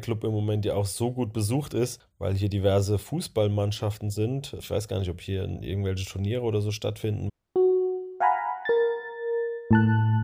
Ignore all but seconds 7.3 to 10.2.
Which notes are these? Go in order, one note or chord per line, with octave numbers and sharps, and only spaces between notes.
F#4
F5 F#5 G#5 A#5 B5
A#4 A6
A2 A5 F#6